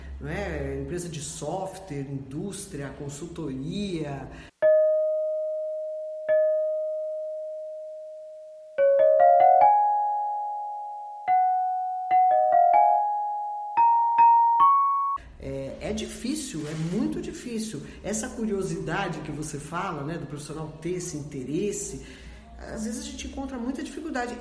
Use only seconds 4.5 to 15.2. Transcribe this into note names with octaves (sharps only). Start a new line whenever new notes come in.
D#5
D#5
C#5
D#5
F5
F#5
G#5
F#5
F#5
D#5
F5
G#5
A#5
A#5
C#6